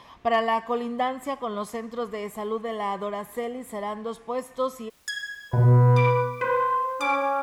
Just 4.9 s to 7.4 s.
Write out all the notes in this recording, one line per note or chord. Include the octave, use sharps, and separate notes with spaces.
G#6
B2 B4
D6
B4 C5
C#4 D6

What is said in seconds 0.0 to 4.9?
Para la colindancia con los centros de salud de la Doraceli serán dos puestos y